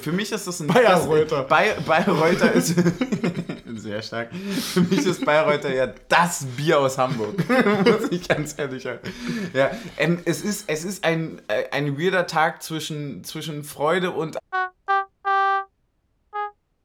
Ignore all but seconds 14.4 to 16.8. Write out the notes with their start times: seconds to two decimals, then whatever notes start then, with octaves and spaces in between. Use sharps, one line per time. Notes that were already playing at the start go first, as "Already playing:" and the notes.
14.53 F#4
14.89 G4
15.26 G4
16.34 G#4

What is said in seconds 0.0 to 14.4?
Für mich ist das ein... Bayreuther. Bay, Bayreuther ist... sehr stark. Für mich ist Bayreuther ja das Bier aus Hamburg. Muss ich ganz ehrlich sagen. Ja, ähm, es ist, es ist ein, äh, ein weirder Tag zwischen, zwischen Freude und